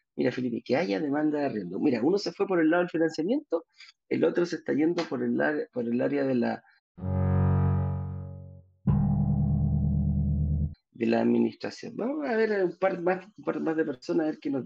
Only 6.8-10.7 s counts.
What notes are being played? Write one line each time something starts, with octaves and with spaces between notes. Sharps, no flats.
F#2 C#3
D#1 D3 G3 G#3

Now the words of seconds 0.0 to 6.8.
Mira, Felipe, que haya demanda de arriendo. Mira, uno se fue por el lado del financiamiento, el otro se está yendo por el, por el área de la,